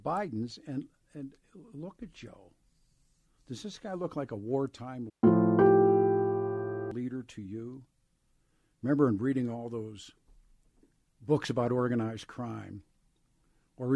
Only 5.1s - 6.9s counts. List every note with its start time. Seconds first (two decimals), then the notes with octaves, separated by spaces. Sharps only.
5.23 A2 F3 F4
5.59 G4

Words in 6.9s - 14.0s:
leader to you? Remember in reading all those books about organized crime, or